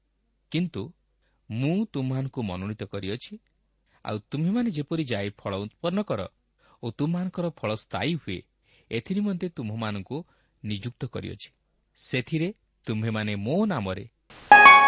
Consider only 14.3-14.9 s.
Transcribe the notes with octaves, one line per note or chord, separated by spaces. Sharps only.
G#5
C#6